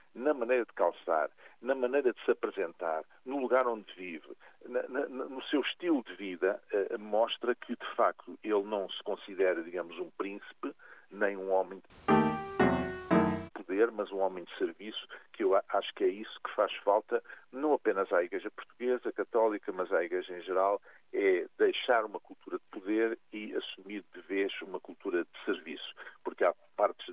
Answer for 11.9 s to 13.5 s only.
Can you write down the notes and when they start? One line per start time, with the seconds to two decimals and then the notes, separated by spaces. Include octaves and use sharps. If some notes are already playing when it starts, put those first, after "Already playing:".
12.08 D#2 D#3 A3 G4
12.60 E2 C3 F#3 F#4
13.11 F#2 D#3 A3 E4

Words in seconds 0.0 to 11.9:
na maneira de calçar, na maneira de se apresentar, no lugar onde vive, na, na, no seu estilo de vida, eh, mostra que, de facto, ele não se considera, digamos, um príncipe, nem um homem de